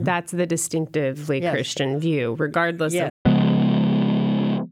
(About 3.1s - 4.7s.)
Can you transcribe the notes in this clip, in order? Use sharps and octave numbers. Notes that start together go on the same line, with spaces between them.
C#3 F3 G#3 B3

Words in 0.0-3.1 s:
That's the distinctively yes. Christian view, regardless yes.